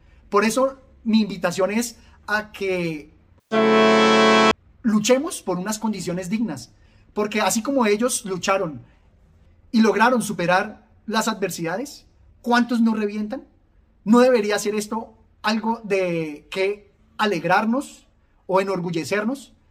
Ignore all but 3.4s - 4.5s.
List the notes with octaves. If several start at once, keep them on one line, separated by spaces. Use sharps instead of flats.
C#3 F#3 A3 C4 E4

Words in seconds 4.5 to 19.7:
luchemos por unas condiciones dignas. Porque así como ellos lucharon y lograron superar las adversidades? ¿Cuántos nos revientan? ¿No debería ser esto algo de que alegrarnos o enorgullecernos,